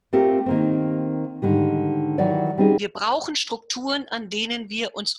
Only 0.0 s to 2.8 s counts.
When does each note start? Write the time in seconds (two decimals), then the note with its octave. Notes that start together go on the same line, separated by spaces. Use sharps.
0.13 A3 C4 F4 G4 A4 A#4
0.46 D#3 A#3 C4
1.42 G#2 D3 D#3 G3
2.18 D#3 E3 F#3 C#5 D5
2.58 G3 C4 C#4 D#4 G#4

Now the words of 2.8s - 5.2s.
Wir brauchen Strukturen, an denen wir uns